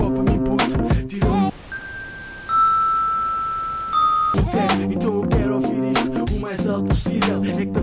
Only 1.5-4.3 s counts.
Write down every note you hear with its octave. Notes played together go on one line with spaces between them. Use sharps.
G6
E6
D#6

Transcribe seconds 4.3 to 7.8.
do teto Então eu quero ouvir isto o mais alto possível. É que da